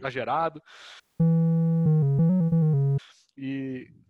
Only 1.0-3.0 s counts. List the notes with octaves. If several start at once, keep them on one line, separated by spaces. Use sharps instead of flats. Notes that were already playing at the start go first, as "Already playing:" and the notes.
E3
D#3
C#3
E3
F#3
E3
E3
D#3
C#3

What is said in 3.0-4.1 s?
E